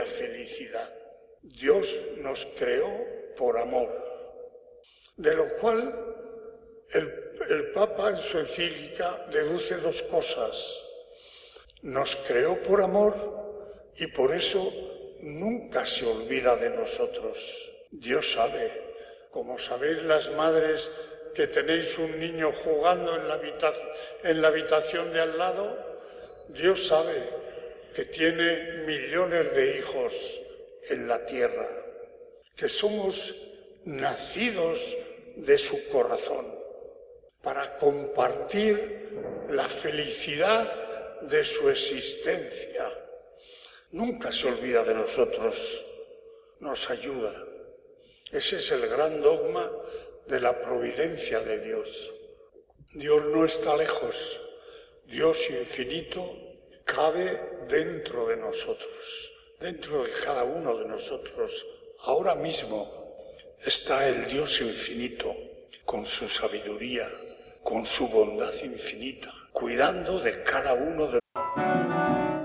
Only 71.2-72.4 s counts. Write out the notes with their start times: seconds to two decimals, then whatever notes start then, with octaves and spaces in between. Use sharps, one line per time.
71.36 C#5 B5 E6
71.56 D3 F#3 A3 D4
71.71 F3 B3 C#4
71.88 E3 F#3 D4
72.07 B1 D3
72.20 D#4